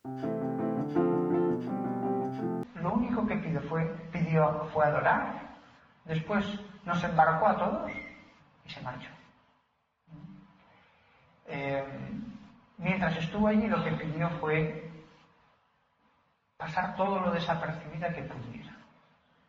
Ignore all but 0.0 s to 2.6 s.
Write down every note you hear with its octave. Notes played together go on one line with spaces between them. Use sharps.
C3
E3 A3 C4 E4
C3
E3 A3 C4 E4
D3
F3 C4 F4 A4
D3
F3 C4 F4 A4
B2
G3 C4 G4
B2
G3 C4 G4
C3
F3 A3